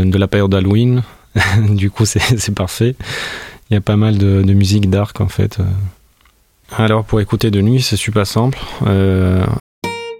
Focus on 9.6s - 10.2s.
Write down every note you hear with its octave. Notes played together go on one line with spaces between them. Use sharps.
A#4